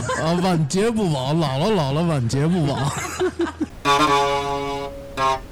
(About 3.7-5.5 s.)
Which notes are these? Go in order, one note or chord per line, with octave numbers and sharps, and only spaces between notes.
C#3
D3
C#3
C3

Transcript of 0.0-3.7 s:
啊！晚节不保，老了老了，晚节不保。